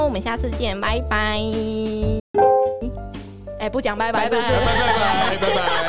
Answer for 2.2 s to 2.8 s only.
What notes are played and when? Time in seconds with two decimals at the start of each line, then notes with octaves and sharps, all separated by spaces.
2.34 G#4
2.38 G5
2.42 C5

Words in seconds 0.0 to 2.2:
我们下次见，拜拜。